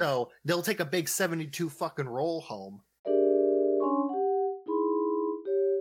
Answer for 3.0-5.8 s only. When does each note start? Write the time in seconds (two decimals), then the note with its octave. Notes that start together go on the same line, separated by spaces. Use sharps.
3.05 D4 G4 G#4 A#4 D5 E5
3.80 C#4 D4 C#5 G#5 C6 C#6
4.09 G4 F#5
4.66 D#4 E4 G#4 B5 C6
5.45 G4 C#5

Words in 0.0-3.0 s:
So they'll take a big 72 fucking roll home